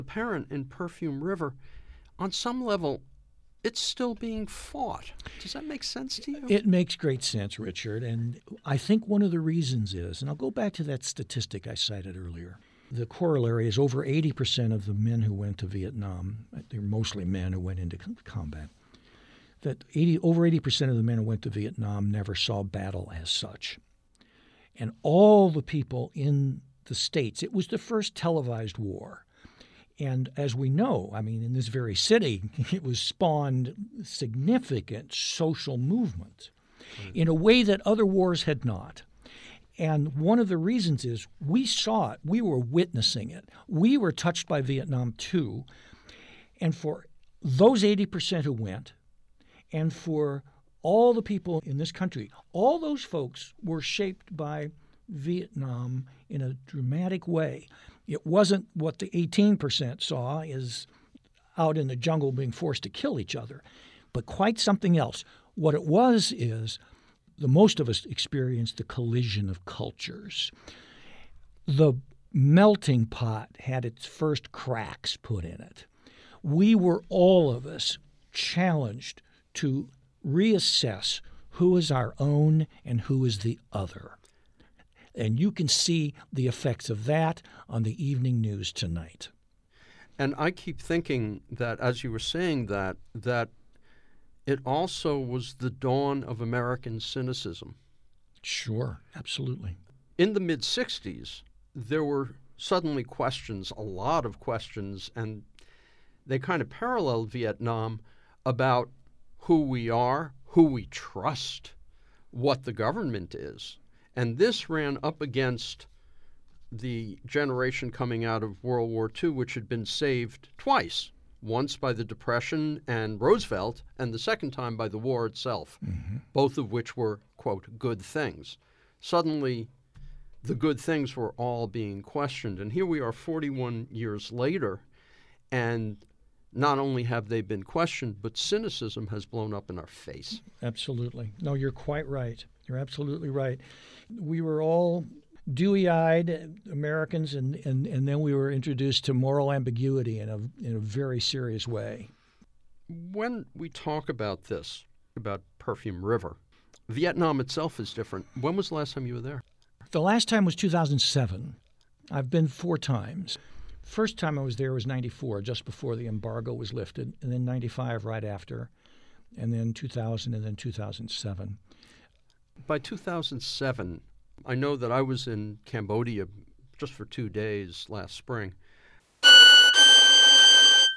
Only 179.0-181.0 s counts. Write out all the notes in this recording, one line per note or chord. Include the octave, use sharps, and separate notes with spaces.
F#6
G6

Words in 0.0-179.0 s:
apparent in Perfume River, on some level, it's still being fought. Does that make sense to you? It makes great sense, Richard. And I think one of the reasons is, and I'll go back to that statistic I cited earlier. The corollary is over 80% of the men who went to Vietnam, they're mostly men who went into combat, that 80, over 80% of the men who went to Vietnam never saw battle as such. And all the people in the States, it was the first televised war. And as we know, I mean, in this very city, it was spawned significant social movement hmm. in a way that other wars had not. And one of the reasons is we saw it, we were witnessing it. We were touched by Vietnam too. And for those 80% who went, and for all the people in this country, all those folks were shaped by Vietnam in a dramatic way. It wasn't what the 18% saw is out in the jungle being forced to kill each other, but quite something else. What it was is the most of us experienced the collision of cultures. The melting pot had its first cracks put in it. We were all of us challenged to reassess who is our own and who is the other. And you can see the effects of that on the evening news tonight. And I keep thinking that as you were saying that, that it also was the dawn of American cynicism. Sure, absolutely. In the mid 60s, there were suddenly questions, a lot of questions, and they kind of paralleled Vietnam about who we are, who we trust, what the government is. And this ran up against the generation coming out of World War II, which had been saved twice once by the Depression and Roosevelt, and the second time by the war itself, mm-hmm. both of which were, quote, good things. Suddenly, the good things were all being questioned. And here we are 41 years later, and not only have they been questioned, but cynicism has blown up in our face. Absolutely. No, you're quite right. You're absolutely right. We were all dewy eyed Americans, and, and, and then we were introduced to moral ambiguity in a, in a very serious way. When we talk about this, about Perfume River, Vietnam itself is different. When was the last time you were there? The last time was 2007. I've been four times. First time I was there was 94, just before the embargo was lifted, and then 95 right after, and then 2000, and then 2007. By 2007, I know that I was in Cambodia just for two days last spring.